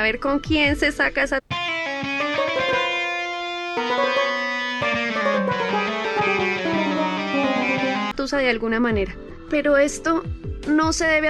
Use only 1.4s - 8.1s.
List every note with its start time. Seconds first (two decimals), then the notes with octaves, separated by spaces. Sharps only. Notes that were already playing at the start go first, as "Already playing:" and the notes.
1.51 F4
1.68 E4
1.86 C#4
2.04 C#4
2.20 D4 D5
2.34 D#4 C#5
2.48 E4
2.56 C5
2.60 F4
2.69 C5
2.72 F4 B4
3.77 B3 A#4
3.90 B4
3.98 C#5
4.04 C5
4.17 C#5
4.82 A#3 D5
4.95 A#3
5.08 A3
5.16 D5
5.21 G#3 C#5
5.34 C5
5.47 F#3 B4
5.60 A#4
5.69 G3 G#4
5.87 A3
6.04 G3 A4
6.16 G3 G#4
6.27 G4
6.38 G3 F#4
6.56 F#3
6.65 E4
6.73 G3 D#4
6.86 D4
6.91 F#3
6.97 D#4
7.17 G3
7.34 C#4
7.43 G#3 C4
7.56 G3 B3
7.69 C4
7.78 G3
7.83 C4
7.95 G#3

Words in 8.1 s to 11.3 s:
tusa de alguna manera. Pero esto no se debe